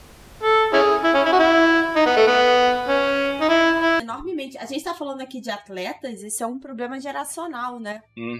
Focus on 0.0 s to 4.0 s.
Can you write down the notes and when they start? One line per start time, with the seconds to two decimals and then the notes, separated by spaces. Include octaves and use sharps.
0.43 A4
0.73 C#4 E4 G#4
1.04 E4
1.14 C#4
1.25 E4
1.32 F#4
1.39 E4
1.96 D#4
2.06 B3
2.17 A3
2.27 B3
2.88 C#4
3.41 D#4
3.49 E4
3.80 E4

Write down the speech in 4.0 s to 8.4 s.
enormemente. A gente tá falando aqui de atletas, isso é um problema geracional, né? Uhum.